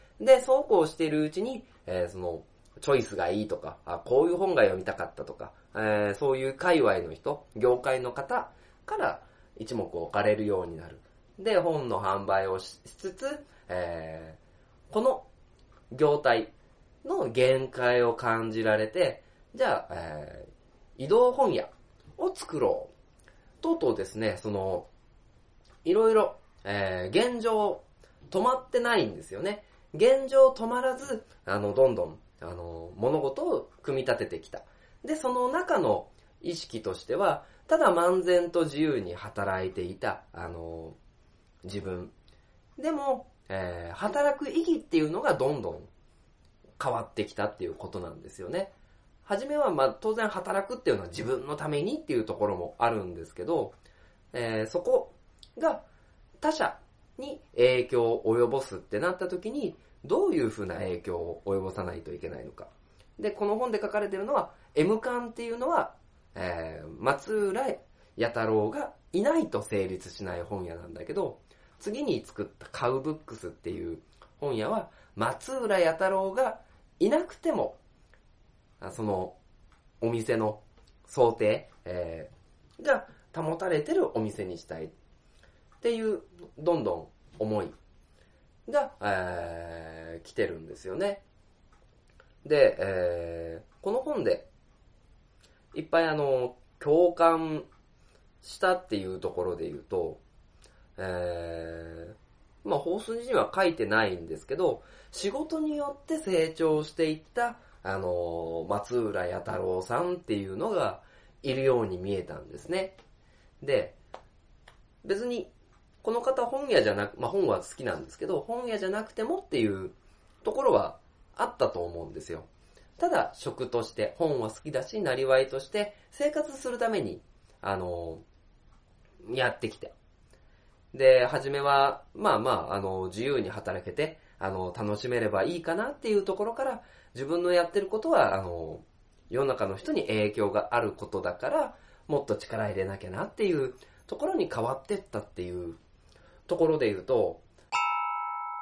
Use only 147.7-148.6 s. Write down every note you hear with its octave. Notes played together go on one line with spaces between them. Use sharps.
G#5 A#5 B5 E6 C#7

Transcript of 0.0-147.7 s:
で、そうこうしているうちに、えーその、チョイスがいいとか、あ、こういう本が読みたかったとか、えーそういう界隈の人、業界の方から一目置かれるようになる。で、本の販売をしつつ、えーこの業態の限界を感じられて、じゃあ、えー移動本屋を作ろう。とうとうですね、その、いろいろ、えー現状止まってないんですよね。現状止まらず、あの、どんどん、あの、物事を組み立ててきた。で、その中の意識としては、ただ漫然と自由に働いていた、あの、自分。でも、えー働く意義っていうのがどんどん変わってきたっていうことなんですよね。はじめは、まあ、当然働くっていうのは自分のためにっていうところもあるんですけど、えーそこが他者に影響を及ぼすってなった時に、どういう風な影響を及ぼさないといけないのか。で、この本で書かれてるのは、M 感っていうのは、えー松浦弥太郎がいないと成立しない本屋なんだけど、次に作ったカウブックスっていう本屋は、松浦弥太郎がいなくても、その、お店の想定、えーが保たれてるお店にしたいっていう、どんどん思いが、えー来てるんですよね。で、えーこの本で、いっぱいあの、共感したっていうところで言うと、えーまあ、法筋には書いてないんですけど、仕事によって成長していった、あの松浦弥太郎さんっていうのがいるように見えたんですね。で、別に、この方本屋じゃなく、まあ、本は好きなんですけど、本屋じゃなくてもっていうところはあったと思うんですよ。ただ、職として、本は好きだし、なりわいとして、生活するために、あのやってきて。で、初めは、まあまあ、あの、自由に働けて、あの、楽しめればいいかなっていうところから、自分のやってることは、あの、世の中の人に影響があることだから、もっと力入れなきゃなっていうところに変わってったっていうところで言うと、